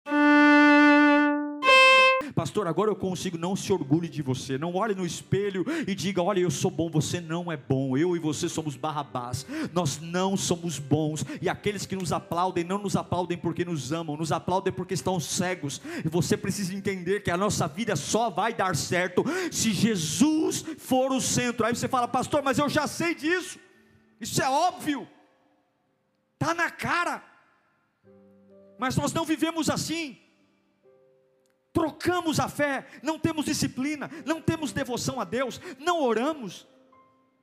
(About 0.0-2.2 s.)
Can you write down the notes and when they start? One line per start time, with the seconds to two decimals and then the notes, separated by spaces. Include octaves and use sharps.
0.11 D4
1.65 C5